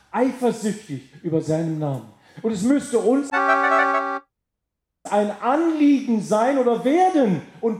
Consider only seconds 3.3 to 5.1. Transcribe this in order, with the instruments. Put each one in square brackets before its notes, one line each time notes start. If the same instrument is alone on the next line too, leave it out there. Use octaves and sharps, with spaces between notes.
[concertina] C#4 F#5 A5
G4
E5 G5
D5 F#5
E5
D5 F#5
C#5 E5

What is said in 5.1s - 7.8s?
ein Anliegen sein oder werden und